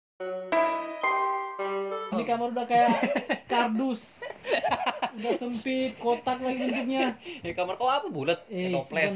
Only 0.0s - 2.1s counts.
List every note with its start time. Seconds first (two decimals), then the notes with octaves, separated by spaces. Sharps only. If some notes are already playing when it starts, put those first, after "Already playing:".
0.20 F#3
0.52 E4 D#5
1.03 G4 C6
1.59 G3
1.91 A4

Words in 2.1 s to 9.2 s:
Ini kamar udah kayak kardus, udah sempit, kotak lagi bentuknya. Ya kamar kau apa bulat? Eh, toples.